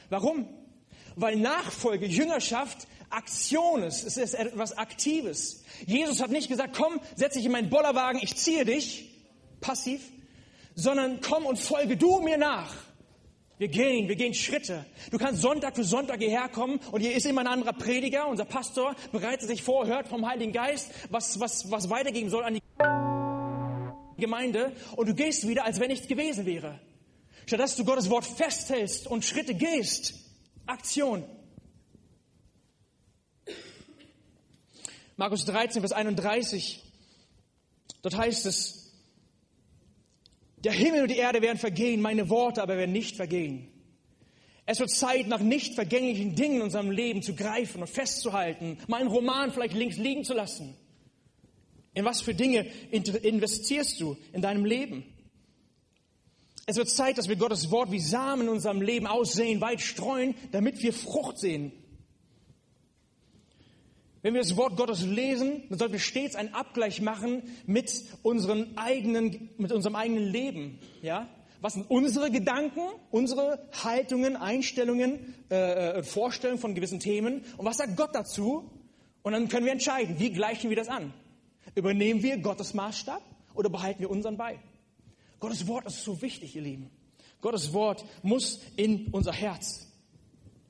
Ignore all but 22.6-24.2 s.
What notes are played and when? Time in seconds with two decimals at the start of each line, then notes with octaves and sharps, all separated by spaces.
22.80 B2 C#4 D5 A5 F#6